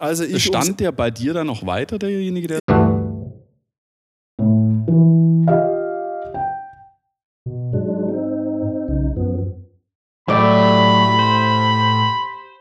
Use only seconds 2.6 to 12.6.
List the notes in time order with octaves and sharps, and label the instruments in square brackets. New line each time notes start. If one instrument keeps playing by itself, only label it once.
[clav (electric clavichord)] D2 G2 E3 A3 F#4
[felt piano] A2
E3
F4 G4 D#5 F5
G5
[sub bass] B2
[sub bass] G#2 [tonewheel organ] F#3 G#3 D4
[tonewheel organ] C4 D#4
[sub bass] B1 [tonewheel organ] C#3 D#4
[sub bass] F#2 [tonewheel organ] F3 B3
[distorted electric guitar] A2 [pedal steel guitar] F#3 A3 [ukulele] G4 D5 [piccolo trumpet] B5
[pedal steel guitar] C5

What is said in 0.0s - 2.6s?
Also ich Stand der bei dir dann noch weiter, derjenige, der.